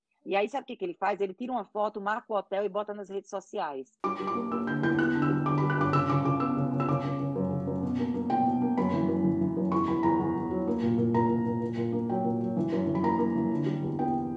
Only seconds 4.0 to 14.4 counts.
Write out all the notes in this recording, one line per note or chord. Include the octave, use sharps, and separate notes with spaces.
G3 D6
G3
D6
A#3
A#3 E6
D3 G6
E2 G6
B3 F#6
D3
E6
G3
D3 D6
B5
G3
F#6
G2 D6
C#3 E6
C#3 D6
C#3 D6
B3 E6
C#3
C#3
E6
C#3 D6
C#3
C#3
F#2
C#3
F#2
B2
A#3
A#3
B2 G5
B2
A#3
F#2 B5
E3
F#2
E3
E3
F#2
E2 C#6
E2 B5
E2 A#5
E2
E2
F#3
A#3
A#2
A#2
A#2 A#5
A#2
A#2
A#2
A#2
A#3
F#3 G5
A#2
F#3
E3
F#2
E3
B5
A#3 A#5
A#3
E3
D3
G3
E2
B3 G5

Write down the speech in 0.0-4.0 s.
E aí, sabe o que, que ele faz? Ele tira uma foto, marca o hotel e bota nas redes sociais.